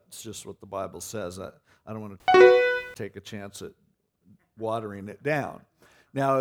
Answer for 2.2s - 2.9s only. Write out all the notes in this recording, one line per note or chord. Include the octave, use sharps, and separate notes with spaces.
F#5
F#4
B4